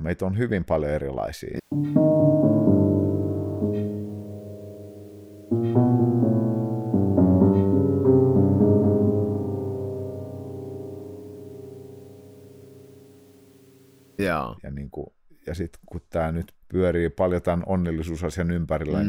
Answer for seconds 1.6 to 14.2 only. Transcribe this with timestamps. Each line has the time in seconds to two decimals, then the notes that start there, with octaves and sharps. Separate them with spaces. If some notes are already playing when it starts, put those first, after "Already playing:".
1.71 D3
1.96 D#3
2.20 D3
2.43 A2
2.67 G2
3.61 G#2
5.51 A#2
5.75 B2
5.99 A#2
6.22 A2
6.93 G2
7.17 F#2
7.41 G2
7.72 C#3
8.05 C3
8.36 G2
8.60 G#2
8.83 G#2
9.07 G#2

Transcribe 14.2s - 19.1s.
Joo. Ja, niin kuin, ja sitten kun tämä nyt pyörii paljon tämän onnellisuusasian ympärillä, mm.